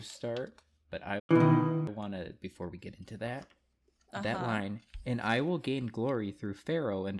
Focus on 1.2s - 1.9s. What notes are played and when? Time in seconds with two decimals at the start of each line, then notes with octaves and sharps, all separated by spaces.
1.31 E3
1.35 B2
1.40 D#3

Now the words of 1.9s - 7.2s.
want to before we get into that. That Uh-huh. line, and I will gain glory through Pharaoh and